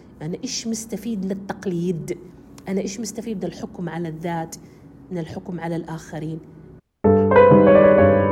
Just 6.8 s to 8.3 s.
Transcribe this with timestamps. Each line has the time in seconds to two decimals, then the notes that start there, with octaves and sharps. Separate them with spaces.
7.04 G2 A4
7.31 C5
7.36 B4
7.51 D#3 G3
7.67 C#5
7.75 D5
7.84 C#5
7.98 G2 C#5